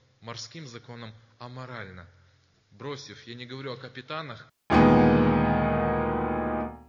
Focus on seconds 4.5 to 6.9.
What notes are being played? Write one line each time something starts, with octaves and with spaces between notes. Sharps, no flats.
D2 A#2 D#3 G#3 B3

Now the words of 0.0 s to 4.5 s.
морским законам, аморально бросив, я не говорю о капитанах,